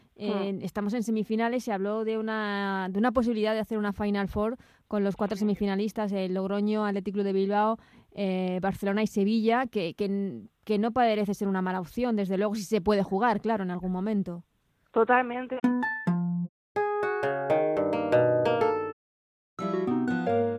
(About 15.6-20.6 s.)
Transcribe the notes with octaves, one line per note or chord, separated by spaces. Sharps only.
B3
A5
F3
G#4
F#4
C#3
D#3
G2
A#3
B2
A#3
A4
F3 G3 E4 E6
F#4
C3 B3 D#4
F3 B3 F#6
G#2 A#3 A#4 C#5 F5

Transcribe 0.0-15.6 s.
Eh, Estamos en semifinales. Se habló de una, de una posibilidad de hacer una Final Four con los cuatro semifinalistas, el Logroño, Athletic Club de Bilbao, eh, Barcelona y Sevilla, que, que, que no parece ser una mala opción, desde luego, si se puede jugar, claro, en algún momento. Totalmente,